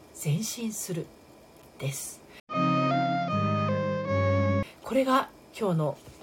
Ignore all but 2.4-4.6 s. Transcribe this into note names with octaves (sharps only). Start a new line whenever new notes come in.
C#3 F3 C4 D#4 D#5
F5
G#2 D#3 G3 D#5
C5
G2 F3 G#3 C#4 C#5